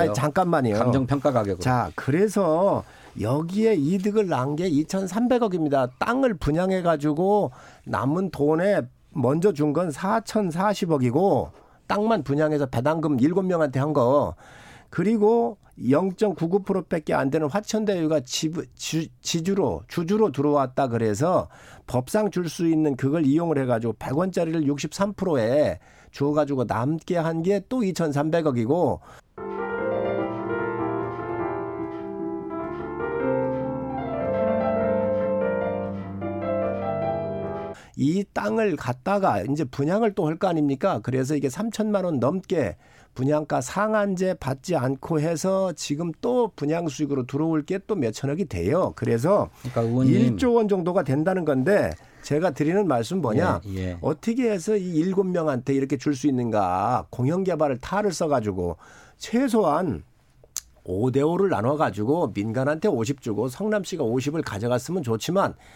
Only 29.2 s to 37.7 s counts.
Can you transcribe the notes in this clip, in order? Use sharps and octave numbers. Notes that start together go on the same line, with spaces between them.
G3 F4 A4
G3 G4 A#4
A#4
A2 A4 C5
D5 F5
G3
D5 F5
A#2 E4 G4
G3 F4 A4
A#4
A#2 F4 A4
A#2 E4 G4
E2 F4
E2 F4 A4
F4
E2 E4 G4
E2
E3
G3
E3
E3
E4
D2 F4
D2 F4 A4
D2 G4 A#4
A#4
C3 A4 C5
D2
D2
D2
G5
F5
A#3 E5
D5
G2 A4 C5
C5 E5
A3
D5 F5
G2 E5 G5
A#4
G2 A4 C5
G2 A4 C5
G2 A4 C5
F3 A#4 D5
G2 D5 F5
G2
G2
E3 D5 F5
G2 C5 E5
A#3 D5 F5
D3 E5 G5
E2 E5 G5
G3
E2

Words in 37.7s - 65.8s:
이 땅을 갖다가 이제 분양을 또 할 거 아닙니까? 그래서 이게 3천만 원 넘게 분양가 상한제 받지 않고 해서 지금 또 분양 수익으로 들어올 게 또 몇천억이 돼요. 그래서 그러니까 1조 원 정도가 된다는 건데 제가 드리는 말씀 뭐냐? 예, 예. 어떻게 해서 이 일곱 명한테 이렇게 줄 수 있는가? 공영 개발을 탈을 써 가지고 최소한 5대5를 나눠가지고 민간한테 50 주고 성남시가 50을 가져갔으면 좋지만